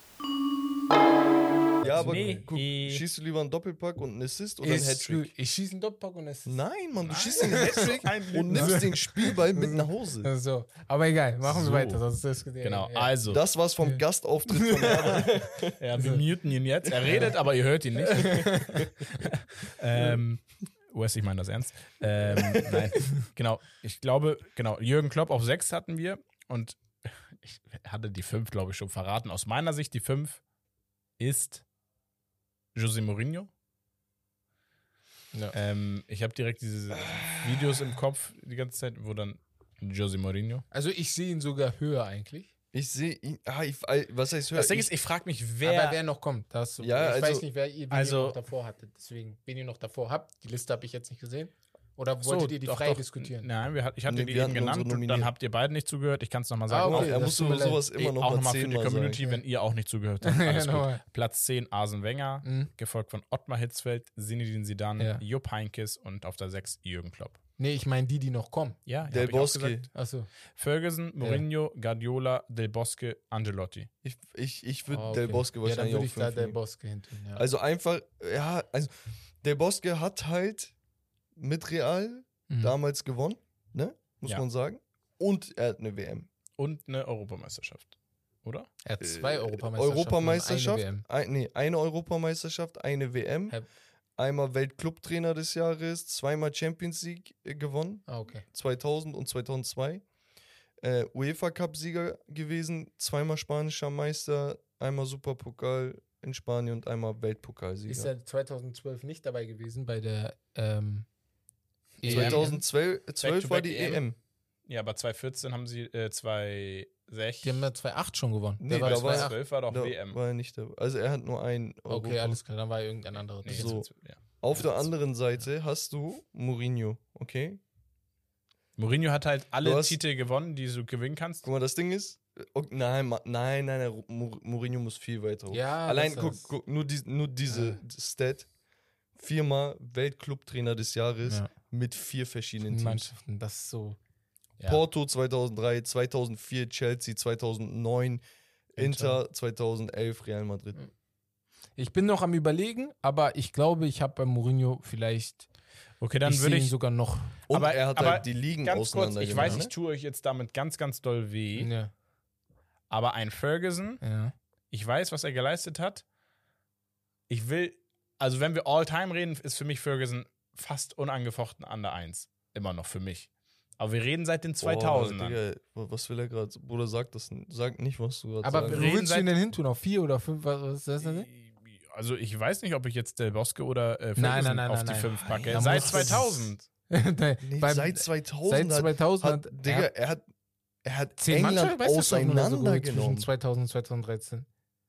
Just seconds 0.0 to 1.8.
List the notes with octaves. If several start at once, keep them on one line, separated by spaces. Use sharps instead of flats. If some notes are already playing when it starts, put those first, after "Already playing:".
C#4 D4
D3 E4 G#4 D#5 G#5